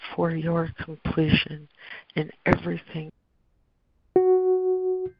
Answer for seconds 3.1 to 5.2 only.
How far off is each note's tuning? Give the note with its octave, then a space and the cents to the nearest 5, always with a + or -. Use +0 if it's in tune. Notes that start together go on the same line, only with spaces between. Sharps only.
F#4 +0